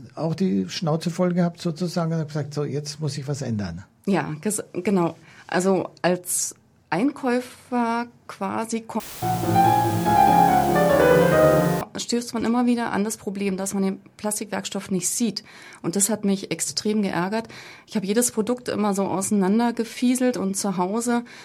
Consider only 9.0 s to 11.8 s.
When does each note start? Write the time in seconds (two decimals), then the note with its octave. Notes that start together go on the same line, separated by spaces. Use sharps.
9.22 A#1 F#5
9.43 A2 F3
9.54 G5
9.64 A#1 G#5
9.84 A2 F3
10.05 C#2 G#5
10.16 G5
10.27 C#3 F3 G#5
10.37 G5
10.48 C#2 F#5
10.68 C#3 F3
10.75 D5
10.89 D#2 C#5
11.00 B4
11.10 D3 F3 B4
11.21 C5
11.31 D#2 D#5
11.52 D3 F3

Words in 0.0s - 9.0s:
auch die Schnauze voll gehabt sozusagen und gesagt, so jetzt muss ich was ändern. Ja, genau. Also als Einkäufer quasi